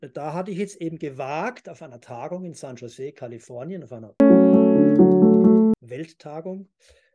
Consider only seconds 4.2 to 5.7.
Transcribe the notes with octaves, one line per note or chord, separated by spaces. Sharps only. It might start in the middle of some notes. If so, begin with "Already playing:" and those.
Already playing: A3 C#4
F#3
A3
D3
F#3
A3
A3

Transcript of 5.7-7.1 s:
Welttagung,